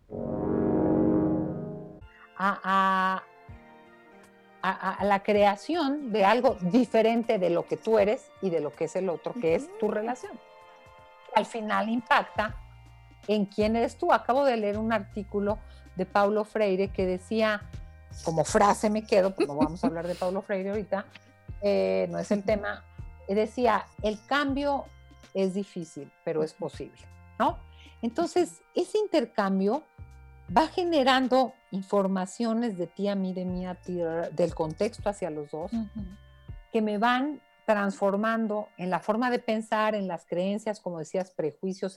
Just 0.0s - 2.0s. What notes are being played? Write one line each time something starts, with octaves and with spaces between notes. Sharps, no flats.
F#1 D#2 G#2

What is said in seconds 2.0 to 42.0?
a, la creación de algo diferente de lo que tú eres y de lo que es el otro, que es tu relación. Al final impacta en quién eres tú. Acabo de leer un artículo de Paulo Freire que decía, como frase me quedo, pues no vamos a hablar de Paulo Freire ahorita, eh, no es el tema, decía, el cambio es difícil, pero es posible, ¿no? Entonces, ese intercambio va generando informaciones de ti a mí, de mí a ti, del contexto hacia los dos, que me van transformando en la forma de pensar, en las creencias, como decías, prejuicios,